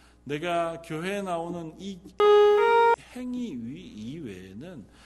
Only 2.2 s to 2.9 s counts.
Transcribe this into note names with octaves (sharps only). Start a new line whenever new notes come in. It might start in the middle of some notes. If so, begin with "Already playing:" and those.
Already playing: G#4
A#4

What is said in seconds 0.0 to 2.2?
내가 교회에 나오는 이